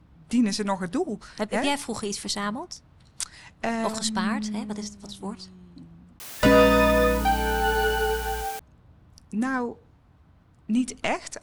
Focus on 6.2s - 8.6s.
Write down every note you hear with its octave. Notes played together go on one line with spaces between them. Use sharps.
A#1 G#3 C#4 D#4 B4 D#6 A6
A4 G5 F#6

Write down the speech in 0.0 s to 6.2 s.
dienen ze nog het doel? Heb jij vroeger iets verzameld? Of Ehm, gespaard? Hè? Wat is het, wat is het woord?